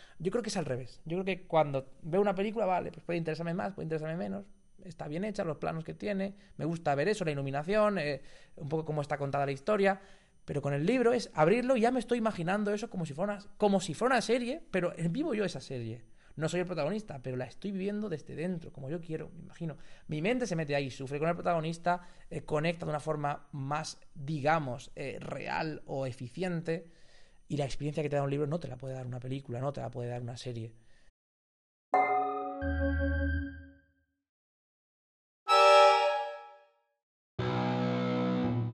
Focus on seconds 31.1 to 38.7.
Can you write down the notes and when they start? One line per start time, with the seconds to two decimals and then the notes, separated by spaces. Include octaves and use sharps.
31.94 C#4 G#4 F#5 D#6
32.62 D#2 G6
35.49 G4 A#4 D5 G#5 E6
37.39 B1 B2
38.44 A#2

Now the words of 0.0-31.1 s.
Yo creo que es al revés. Yo creo que cuando veo una película, vale, pues puede interesarme más, puede interesarme menos. Está bien hecha, los planos que tiene. Me gusta ver eso, la iluminación, eh, un poco cómo está contada la historia. Pero con el libro es abrirlo y ya me estoy imaginando eso como si fuera como si fuera una serie, pero vivo yo esa serie. No soy el protagonista, pero la estoy viviendo desde dentro, como yo quiero, me imagino. Mi mente se mete ahí, sufre con el protagonista, eh, conecta de una forma más, digamos, eh, real o eficiente. Y la experiencia que te da un libro no te la puede dar una película, no te la puede dar una serie.